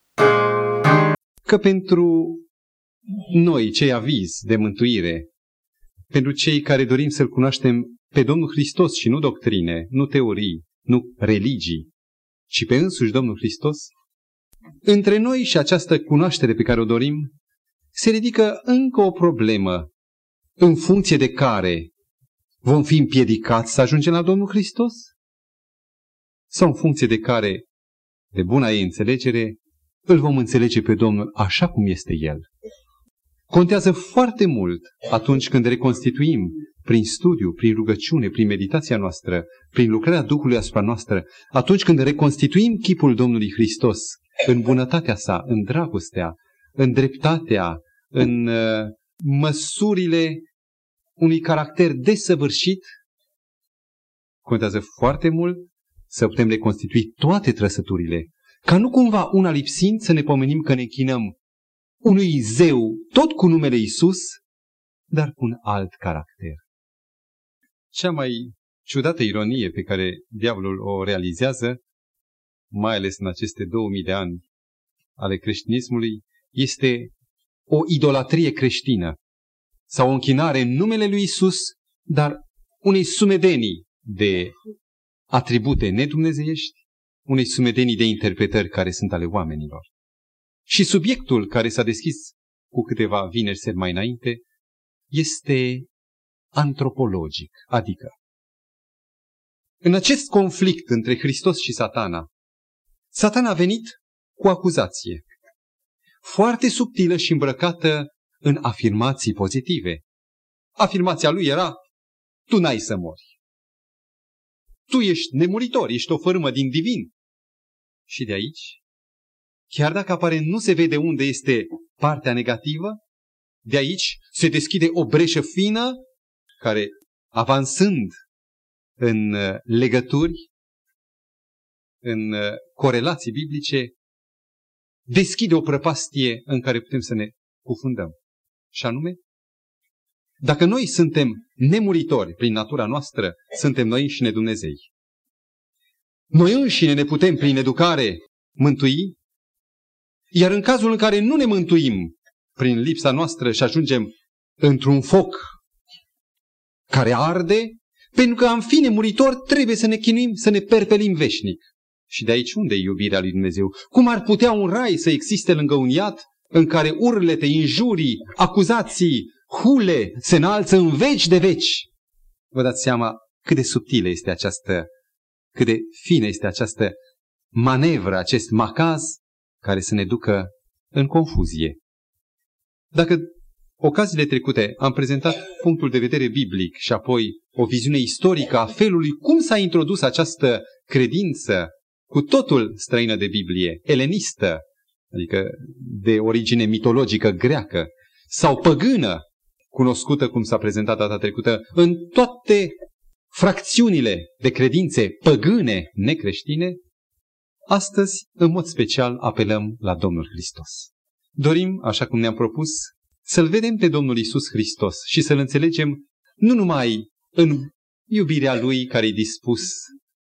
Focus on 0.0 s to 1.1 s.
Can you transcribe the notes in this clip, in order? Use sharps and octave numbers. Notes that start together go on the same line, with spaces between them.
A#2 G#3 D#4 G#4 C5
D#3 G#3 D4 G4